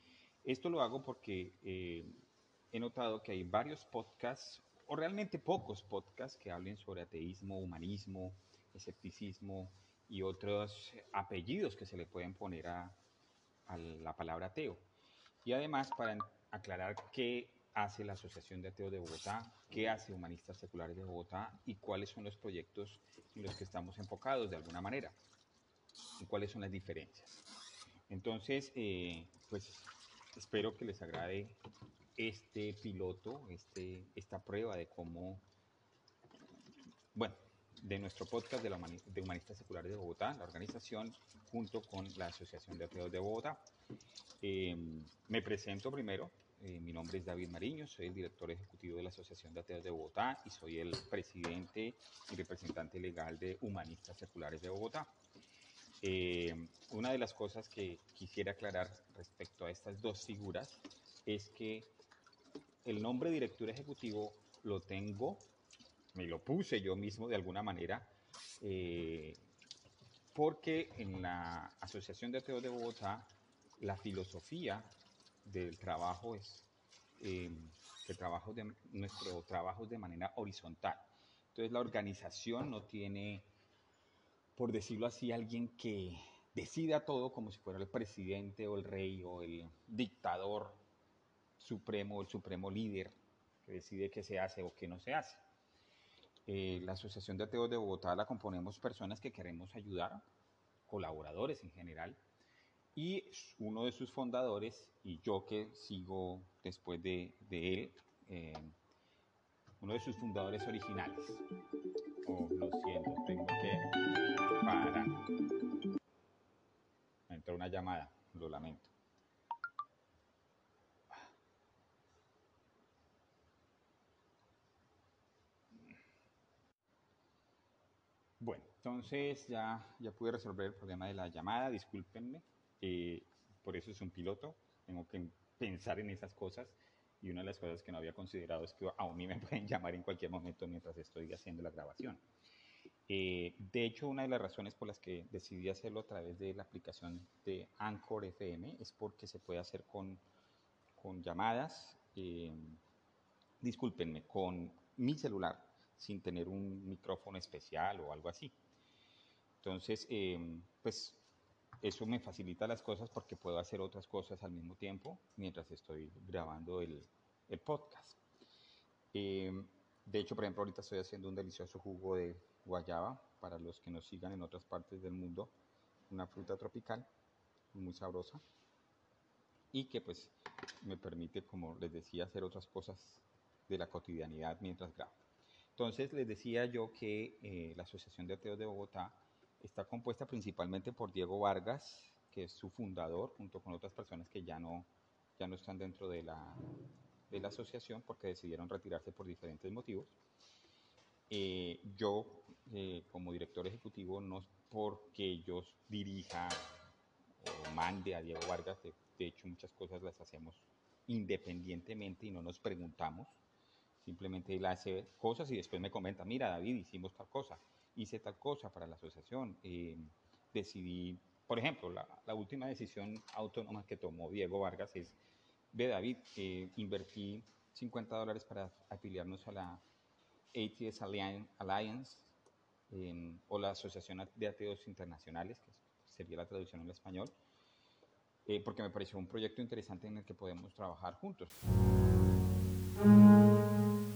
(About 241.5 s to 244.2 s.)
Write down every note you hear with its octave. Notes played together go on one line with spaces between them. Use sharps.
A1 F#2
A2 G#3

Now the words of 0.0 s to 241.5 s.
Esto lo hago porque eh, he notado que hay varios podcasts, o realmente pocos podcasts, que hablen sobre ateísmo, humanismo, escepticismo y otros apellidos que se le pueden poner a, la palabra ateo. Y además, para aclarar qué hace la Asociación de Ateos de Bogotá, qué hace Humanistas Seculares de Bogotá y cuáles son los proyectos en los que estamos enfocados de alguna manera y cuáles son las diferencias. Entonces, eh, pues espero que les agrade este piloto, este, esta prueba de cómo, bueno, de nuestro podcast de, la de Humanistas Seculares de Bogotá, la organización, junto con la Asociación de Ateos de Bogotá. Eh, me presento primero. eh, mi nombre es David Mariño, soy el director ejecutivo de la Asociación de Ateos de Bogotá y soy el presidente y representante legal de Humanistas Seculares de Bogotá. Eh, una de las cosas que quisiera aclarar respecto a estas dos figuras es que el nombre director ejecutivo lo tengo, me lo puse yo mismo de alguna manera, eh, porque en la Asociación de Ateos de Bogotá la filosofía del trabajo es eh, que nuestro trabajo es de manera horizontal. Entonces la organización no tiene, por decirlo así, alguien que decida todo como si fuera el presidente o el rey o el dictador supremo o el supremo líder que decide qué se hace o qué no se hace. Eh, la Asociación de Ateos de Bogotá la componemos personas que queremos ayudar, colaboradores en general, y uno de sus fundadores, y yo que sigo después de, él, eh, uno de sus fundadores originales. Oh, lo siento, tengo que parar. Me entró una llamada, lo lamento. Bueno, entonces ya, ya pude resolver el problema de la llamada, discúlpenme, eh, por eso es un piloto, tengo que pensar en esas cosas y una de las cosas que no había considerado es que a mí me pueden llamar en cualquier momento mientras estoy haciendo la grabación. Eh, de hecho, una de las razones por las que decidí hacerlo a través de la aplicación de Anchor FM es porque se puede hacer con, con llamadas, eh, discúlpenme, con mi celular sin tener un micrófono especial o algo así. Entonces, eh, pues eso me facilita las cosas porque puedo hacer otras cosas al mismo tiempo mientras estoy grabando el, podcast. Eh, de hecho, por ejemplo, ahorita estoy haciendo un delicioso jugo de guayaba para los que nos sigan en otras partes del mundo, una fruta tropical muy sabrosa y que pues me permite, como les decía, hacer otras cosas de la cotidianidad mientras grabo. Entonces les decía yo que eh, la Asociación de Ateos de Bogotá está compuesta principalmente por Diego Vargas, que es su fundador, junto con otras personas que ya no, ya no están dentro de la, de la asociación porque decidieron retirarse por diferentes motivos. Eh, yo, eh, como director ejecutivo, no porque yo dirija o mande a Diego Vargas, de hecho muchas cosas las hacemos independientemente y no nos preguntamos. Simplemente él hace cosas y después me comenta, mira David, hicimos tal cosa, hice tal cosa para la asociación, eh, decidí, por ejemplo, la, última decisión autónoma que tomó Diego Vargas es, ve David, eh, invertí 50 dólares para afiliarnos a la ATS Alliance o la Asociación de Ateos Internacionales, que sería la traducción en español, eh, porque me pareció un proyecto interesante en el que podemos trabajar juntos.